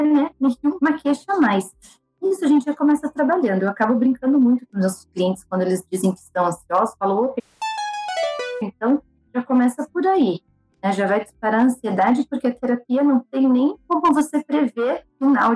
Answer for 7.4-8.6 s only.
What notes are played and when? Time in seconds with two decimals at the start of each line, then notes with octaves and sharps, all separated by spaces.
7.62 A5
7.78 G#5
7.93 G#5
8.08 F#5
8.17 E5
8.23 D5
8.39 B4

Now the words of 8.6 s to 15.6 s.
então já começa por aí. Né? Já vai disparar a ansiedade, porque a terapia não tem nem como você prever final